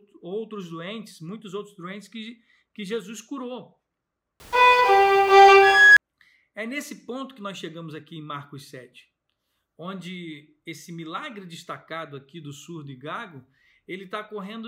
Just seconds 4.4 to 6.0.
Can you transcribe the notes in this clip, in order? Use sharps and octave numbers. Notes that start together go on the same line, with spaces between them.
B4
G4
G4
G#6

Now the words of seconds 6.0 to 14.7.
É nesse ponto que nós chegamos aqui em Marcos 7, onde esse milagre destacado aqui do surdo e gago, ele está